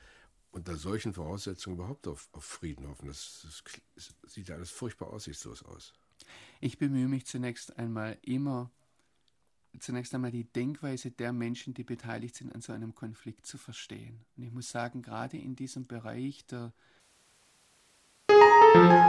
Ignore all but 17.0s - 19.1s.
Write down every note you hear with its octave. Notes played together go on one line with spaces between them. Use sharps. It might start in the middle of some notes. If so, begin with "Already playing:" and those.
G#4
A#5
A4
F3
G#5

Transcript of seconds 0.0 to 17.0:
unter solchen Voraussetzungen überhaupt auf, auf Frieden hoffen? Das, das, das sieht alles furchtbar aussichtslos aus. Ich bemühe mich zunächst einmal immer, zunächst einmal die Denkweise der Menschen, die beteiligt sind an so einem Konflikt zu verstehen. Und ich muss sagen, gerade in diesem Bereich der,